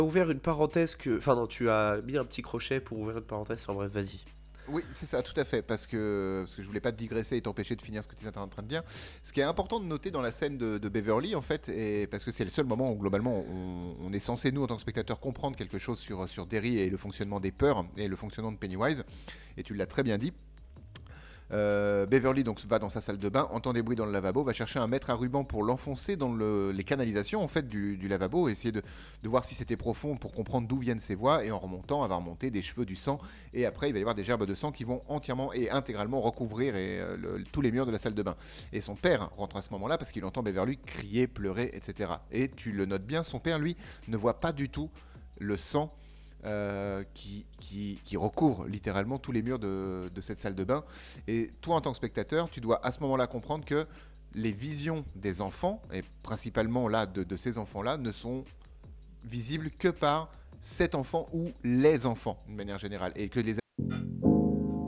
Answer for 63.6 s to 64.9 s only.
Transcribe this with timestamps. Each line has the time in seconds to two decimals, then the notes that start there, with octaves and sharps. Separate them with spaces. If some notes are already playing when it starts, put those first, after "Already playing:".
63.78 F1
64.22 D#2 D#3 G#3 C4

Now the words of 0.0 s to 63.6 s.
as ouvert une parenthèse que. Enfin, non, tu as mis un petit crochet pour ouvrir une parenthèse. Enfin, bref, vas-y. Oui, c'est ça, tout à fait, parce que, parce que je voulais pas te digresser et t'empêcher de finir ce que tu étais en train de dire. Ce qui est important de noter dans la scène de, Beverly, en fait, et parce que c'est le seul moment où globalement on, on est censé, nous, en tant que spectateurs, comprendre quelque chose sur, sur Derry et le fonctionnement des peurs et le fonctionnement de Pennywise, et tu l'as très bien dit. Euh, Beverly donc va dans sa salle de bain, entend des bruits dans le lavabo, va chercher un mètre à ruban pour l'enfoncer dans le- les canalisations en fait du, lavabo, essayer de, voir si c'était profond pour comprendre d'où viennent ces voix, et en remontant, elle va remonter des cheveux, du sang, et après il va y avoir des gerbes de sang qui vont entièrement et intégralement recouvrir euh, tous les murs de la salle de bain. Et son père rentre à ce moment-là parce qu'il entend Beverly crier, pleurer, etc. Et tu le notes bien, son père lui ne voit pas du tout le sang. Euh, qui, recouvre littéralement tous les murs de, cette salle de bain. Et toi, en tant que spectateur, tu dois à ce moment-là comprendre que les visions des enfants, et principalement là de, de ces enfants-là, ne sont visibles que par cet enfant ou les enfants, de manière générale, et que les